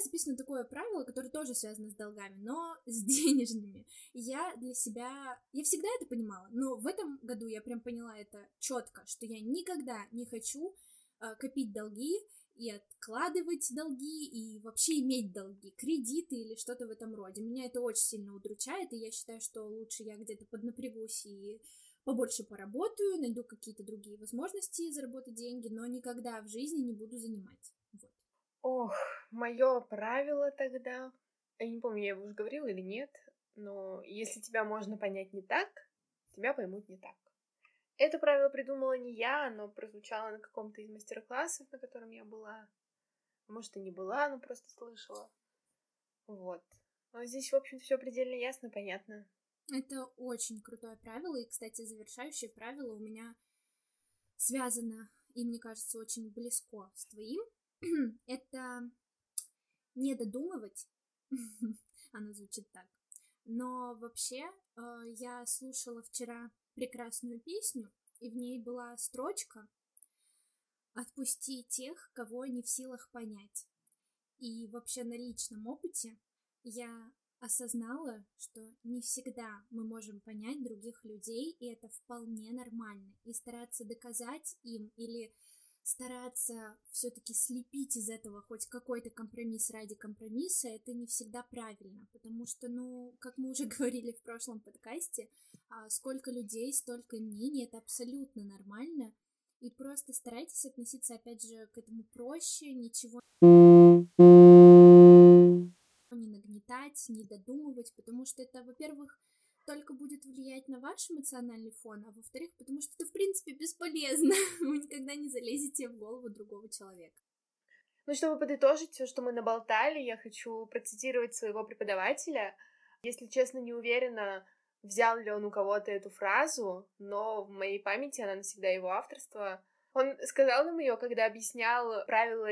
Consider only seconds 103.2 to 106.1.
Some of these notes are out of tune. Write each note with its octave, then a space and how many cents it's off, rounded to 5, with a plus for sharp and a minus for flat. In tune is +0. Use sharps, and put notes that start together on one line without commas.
F3 -20
F3 +15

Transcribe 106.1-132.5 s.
не нагнетать, не додумывать, потому что это, во-первых, только будет влиять на ваш эмоциональный фон, а во-вторых, потому что это, в принципе, бесполезно. Вы никогда не залезете в голову другого человека. Ну, чтобы подытожить все, что мы наболтали, я хочу процитировать своего преподавателя. Если честно, не уверена, взял ли он у кого-то эту фразу, но в моей памяти она навсегда его авторство. Он сказал нам ее, когда объяснял правила